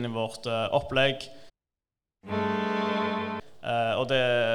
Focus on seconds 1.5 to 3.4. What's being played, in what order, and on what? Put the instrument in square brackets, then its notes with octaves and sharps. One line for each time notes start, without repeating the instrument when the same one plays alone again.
[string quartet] G2 G#3 A3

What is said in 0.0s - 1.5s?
inn i vårt uh, opplegg.